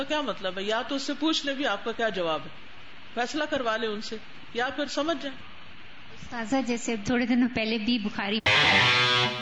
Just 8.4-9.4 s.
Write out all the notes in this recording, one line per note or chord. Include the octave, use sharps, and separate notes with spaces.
G#2
D3
E2
G2
B2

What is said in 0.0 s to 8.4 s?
کیا مطلب ہے؟ یا تو اس سے پوچھ لے بھی آپ کا کیا جواب ہے۔ فیصلہ کروا لے ان سے یا پھر سمجھ جائیں۔ تازہ جیسے تھوڑے دنوں پہلے بھی بخاری